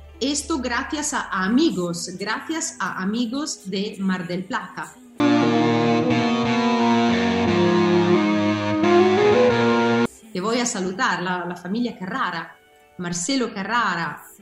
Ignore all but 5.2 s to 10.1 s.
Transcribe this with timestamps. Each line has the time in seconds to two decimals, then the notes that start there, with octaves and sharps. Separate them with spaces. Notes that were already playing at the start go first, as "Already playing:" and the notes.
Already playing: A#2 D4
5.43 D#3
6.05 B3
6.10 B2 A#3
6.45 B2
6.79 A#2
7.09 F2
7.12 F#2
7.46 G#2 F3
8.15 D#4
8.83 G#2 F4
9.00 F#4
9.17 A#2 G#4
9.24 B2
9.31 A#2 B4
9.50 A#2 A#4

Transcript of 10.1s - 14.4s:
Te voy a saludar, la, la familia Carrara, Marcelo Carrara,